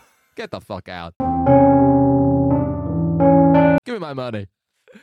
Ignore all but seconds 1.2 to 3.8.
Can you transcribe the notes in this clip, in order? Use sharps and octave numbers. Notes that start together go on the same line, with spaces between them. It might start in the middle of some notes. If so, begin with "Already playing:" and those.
Already playing: E2 C4
C3 C#4
C3
E2
G#2 D4
E3
E3 C#4
D4